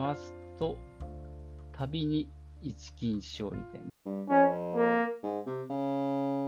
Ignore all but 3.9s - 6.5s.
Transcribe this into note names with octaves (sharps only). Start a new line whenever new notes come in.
G2
F2 C#4
A#3
G#2
C3
C#3